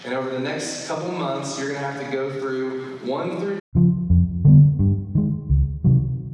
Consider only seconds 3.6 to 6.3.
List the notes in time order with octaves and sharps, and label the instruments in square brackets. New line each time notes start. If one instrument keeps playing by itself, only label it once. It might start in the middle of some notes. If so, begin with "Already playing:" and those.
[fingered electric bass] C#3 F3
F2
D3 G3 B3
G2
D#3 G#3
C#2
C3 D#3 F#3